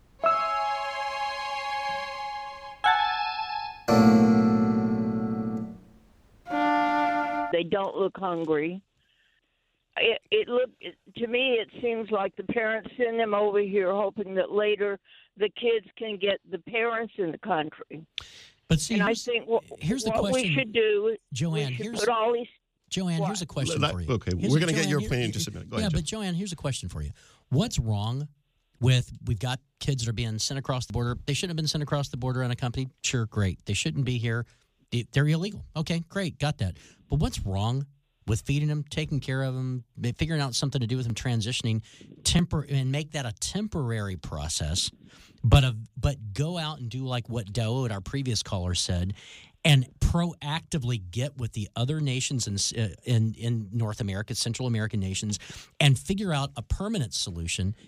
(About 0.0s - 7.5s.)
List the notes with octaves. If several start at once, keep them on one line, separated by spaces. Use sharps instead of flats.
C#5 E5 G#5 C6 E6
F#5 G#5 A5 E6
B1 A2 D3 F#3 A#3 D4
D4 F5